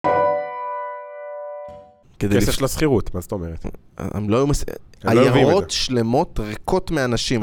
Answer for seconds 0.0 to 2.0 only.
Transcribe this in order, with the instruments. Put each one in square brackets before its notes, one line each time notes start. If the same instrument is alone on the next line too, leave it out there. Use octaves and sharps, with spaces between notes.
[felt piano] B4 D5 F#5 B5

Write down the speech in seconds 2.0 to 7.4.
כסף של השכירות, מה זאת אומרת? הם לא היו... מס... לא עיירות זה. שלמות ריקות מאנשים.